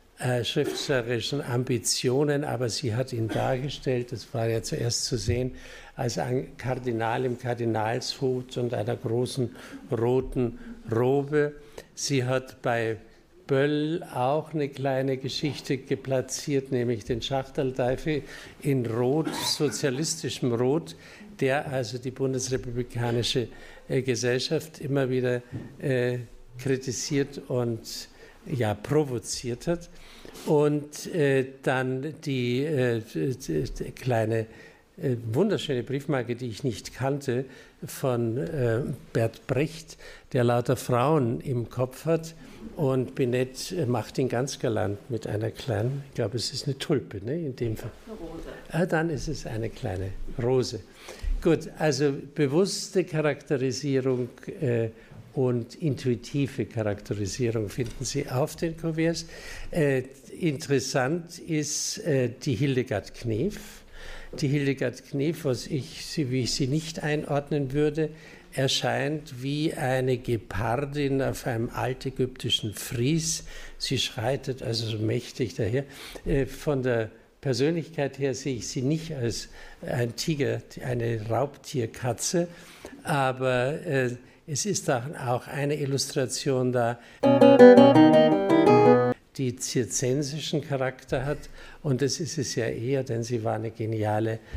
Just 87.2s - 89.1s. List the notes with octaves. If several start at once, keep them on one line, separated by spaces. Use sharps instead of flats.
B2 C#4
B3 C#4
G3 B3
B2 C#4
D#3 D#4
A#3 D#4
G3
D#3 E4
B2 G#4
B3